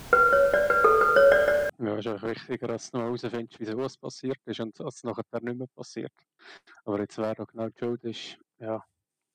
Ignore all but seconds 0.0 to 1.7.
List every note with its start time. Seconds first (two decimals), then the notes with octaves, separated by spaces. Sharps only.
0.13 B4
0.33 C#5
0.54 D5
0.70 B4
0.84 A4
1.01 B4
1.16 C#5
1.32 D5
1.48 D5